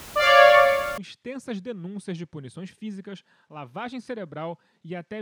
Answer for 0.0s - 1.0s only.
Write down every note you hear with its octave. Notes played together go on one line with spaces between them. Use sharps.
C#5 D5 F5